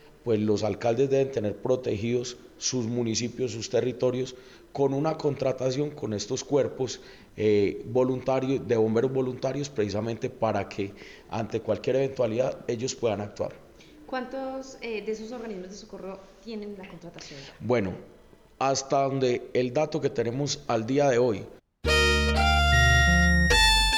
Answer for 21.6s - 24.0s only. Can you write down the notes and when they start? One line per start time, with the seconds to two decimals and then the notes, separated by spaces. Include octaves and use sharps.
21.84 D2 A#4 D#5
22.36 F5 G5
22.72 B2 A#6
23.07 F3
23.49 F#1 A5